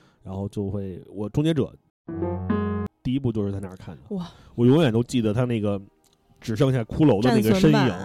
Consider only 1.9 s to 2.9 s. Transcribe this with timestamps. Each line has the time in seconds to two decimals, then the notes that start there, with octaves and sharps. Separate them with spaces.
2.08 F#2 E3
2.22 F3
2.50 G#3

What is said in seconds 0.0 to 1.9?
然后就会我终结者